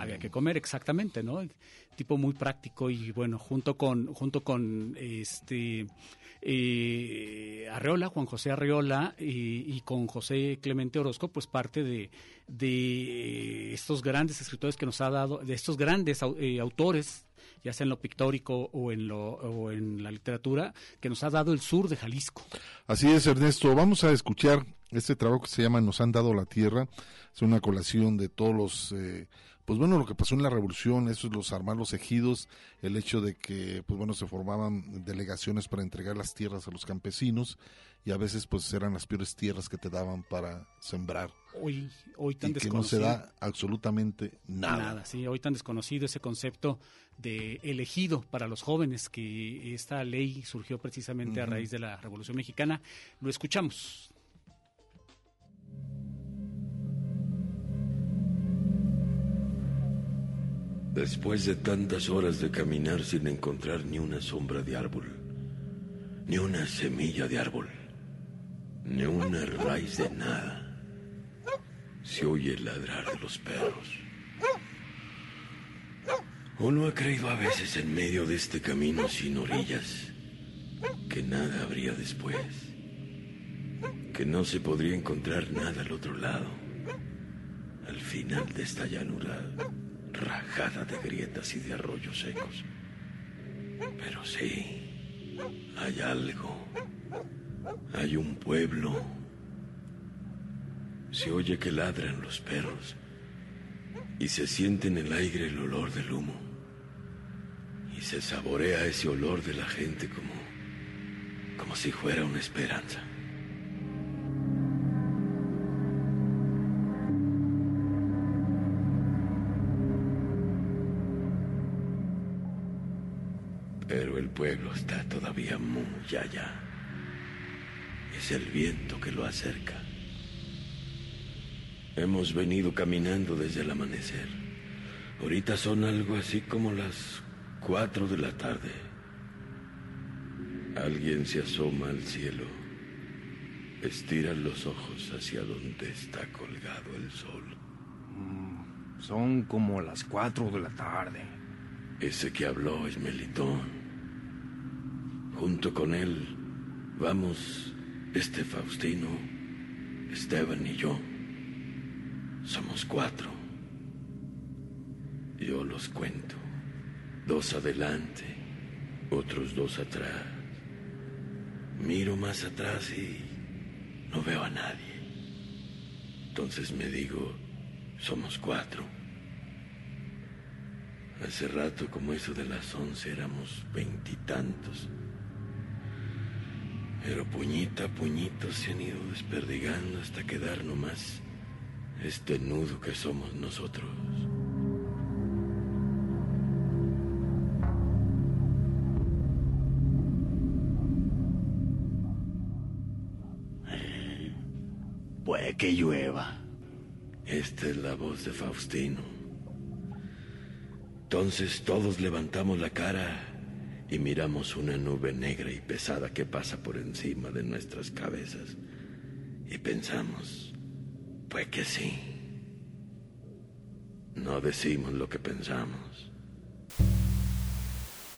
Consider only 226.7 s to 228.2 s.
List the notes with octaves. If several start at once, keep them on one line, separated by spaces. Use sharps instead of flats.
B1 G#2 F#3